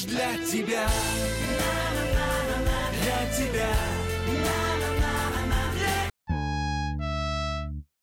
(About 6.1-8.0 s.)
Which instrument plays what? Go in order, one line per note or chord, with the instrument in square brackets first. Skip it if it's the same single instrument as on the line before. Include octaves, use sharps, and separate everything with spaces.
[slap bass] D2 [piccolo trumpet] G#5
[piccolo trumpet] E5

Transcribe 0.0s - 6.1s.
для тебя. Для тебя. Для